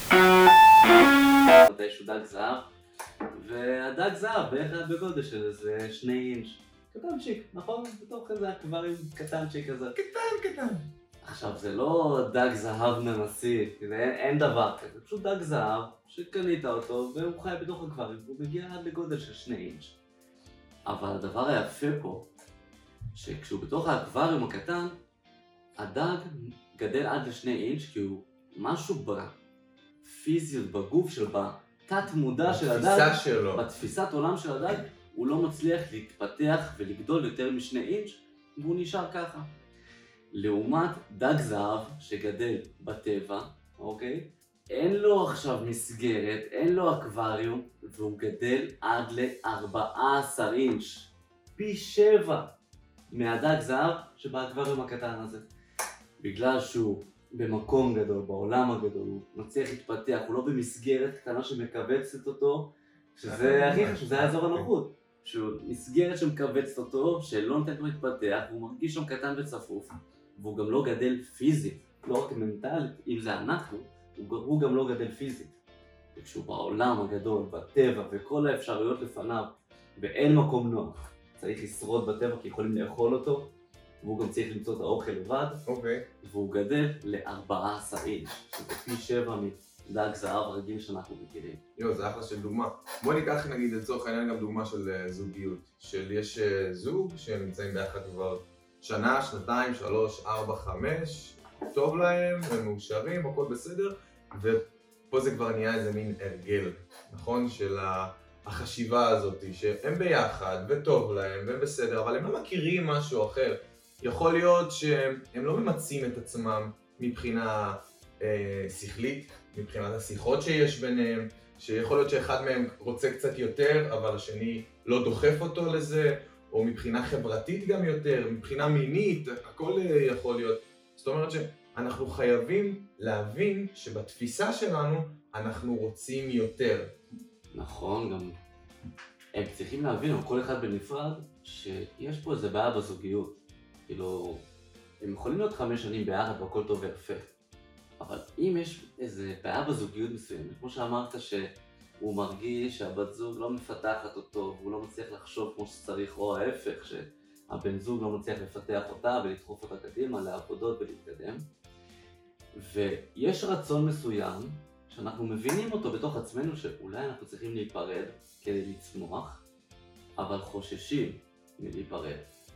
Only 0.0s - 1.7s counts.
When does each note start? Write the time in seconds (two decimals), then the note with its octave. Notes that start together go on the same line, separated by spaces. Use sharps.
0.12 F#3 F#4
0.47 A5
0.85 A2 F4
1.02 C#4
1.48 B3 E5